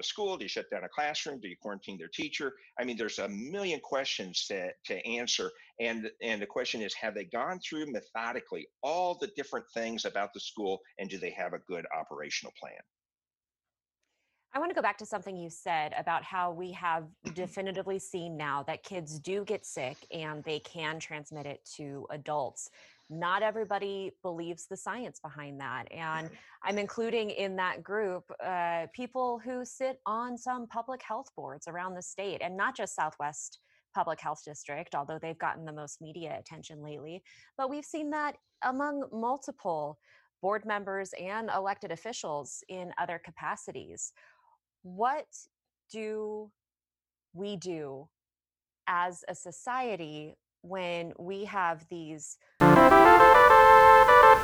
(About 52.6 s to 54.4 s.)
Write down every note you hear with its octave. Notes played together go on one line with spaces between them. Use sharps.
D3 F3
C4 E4
E4 G4
F4 A4
A4 C5
B4 D5
A4 C5
B4 D5
A4 C5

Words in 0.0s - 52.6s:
school? Do you shut down a classroom? Do you quarantine their teacher? I mean there's a million questions to, to answer and and the question is have they gone through methodically all the different things about the school and do they have a good operational plan? I want to go back to something you said about how we have definitively seen now that kids do get sick and they can transmit it to adults. Not everybody believes the science behind that. And I'm including in that group uh, people who sit on some public health boards around the state and not just Southwest Public Health District, although they've gotten the most media attention lately. But we've seen that among multiple board members and elected officials in other capacities what do we do as a society when we have these